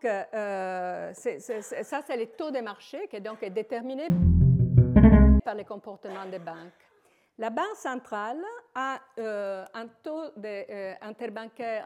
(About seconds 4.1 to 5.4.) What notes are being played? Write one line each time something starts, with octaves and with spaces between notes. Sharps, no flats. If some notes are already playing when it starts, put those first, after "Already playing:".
Already playing: F3
E1
C3
B2
B2
C2 G#3
A3
C2 G#3